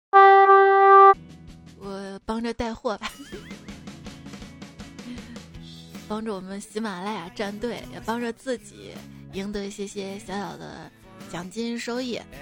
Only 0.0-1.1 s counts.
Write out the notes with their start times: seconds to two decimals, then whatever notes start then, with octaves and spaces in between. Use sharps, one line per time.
0.14 G4
0.47 G4